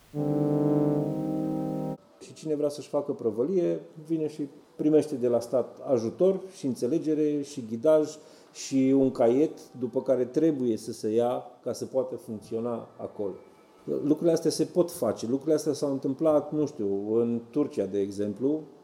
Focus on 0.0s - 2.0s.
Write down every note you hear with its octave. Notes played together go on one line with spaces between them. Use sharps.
D3 D#3 G3 C4 D#4